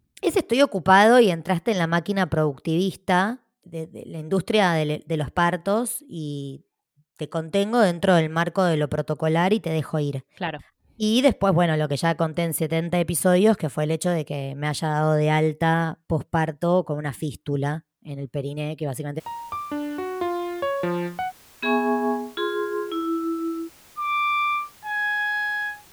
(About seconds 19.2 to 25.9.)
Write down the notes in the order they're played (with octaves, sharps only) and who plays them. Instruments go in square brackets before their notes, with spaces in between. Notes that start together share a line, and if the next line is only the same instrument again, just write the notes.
[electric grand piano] A#5
D6
D4
F#4
F4
C#5
F3
F#5
[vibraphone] B3 G#4 E5 G#5 C#6
F4 G#4 C6
E4
[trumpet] D6
G#5